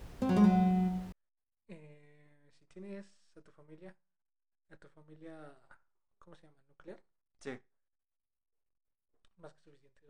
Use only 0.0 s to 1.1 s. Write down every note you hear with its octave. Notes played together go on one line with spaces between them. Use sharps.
C4
F#3
G#3
F#3